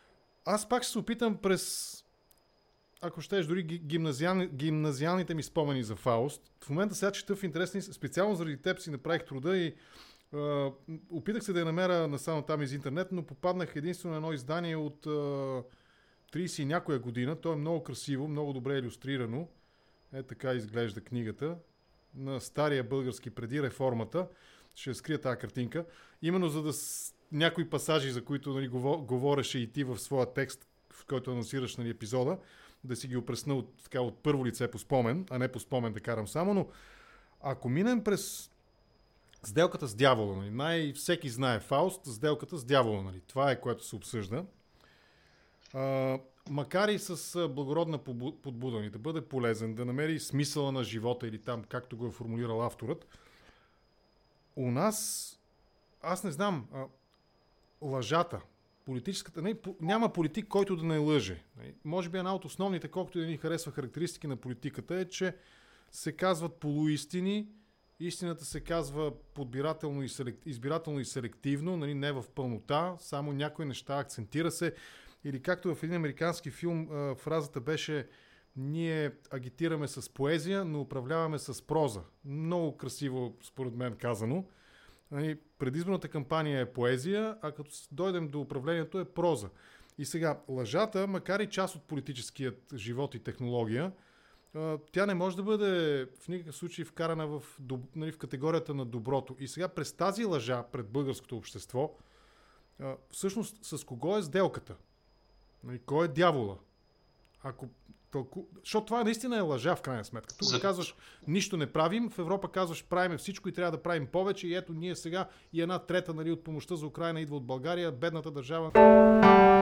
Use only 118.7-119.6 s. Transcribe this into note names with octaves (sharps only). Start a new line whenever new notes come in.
A3 G4 D5 A5
G3 F#5 A5 D6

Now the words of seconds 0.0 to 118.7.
аз пак ще се опитам през ако щеш, дори гимназиални, гимназиалните ми спомени за Фауст. В момента сега чета в интересни, специално заради теб си направих труда и Опитах се да я намеря на само там из интернет, но попаднах единствено едно издание от uh, 30 и някоя година. То е много красиво, много добре иллюстрирано. Е така изглежда книгата на стария български преди реформата. Ще скрия тази картинка. Именно за да с... някои пасажи, за които нали, говореше и ти в своя текст, в който анонсираш нали, епизода, да си ги опресна от, така, от първо лице по спомен, а не по спомен да карам само, но ако минем през Сделката с дявола. Нали? Най- всеки знае Фауст, сделката с дявола. Нали? Това е което се обсъжда. А, макар и с благородна подбуда ни, да бъде полезен, да намери смисъла на живота или там, както го е формулирал авторът, у нас, аз не знам, а, лъжата, политическата, не, няма политик, който да не лъже. Не, може би една от основните, колкото и да ни харесва характеристики на политиката е, че се казват полуистини, Истината се казва подбирателно и селект, избирателно и селективно, нали, не в пълнота, само някои неща акцентира се. Или както в един американски филм фразата беше ние агитираме с поезия, но управляваме с проза. Много красиво, според мен, казано. Нали, предизборната кампания е поезия, а като дойдем до управлението е проза. И сега, лъжата, макар и част от политическият живот и технология, тя не може да бъде в никакъв случай вкарана в, нали, в категорията на доброто. И сега през тази лъжа пред българското общество, всъщност с кого е сделката? Нали, кой е дявола? Ако тълку... Защото това наистина е лъжа в крайна сметка. Тук За... казваш, нищо не правим, в Европа казваш, правим всичко и трябва да правим повече и ето ние сега и една трета нали, от помощта за Украина идва от България, бедната държава,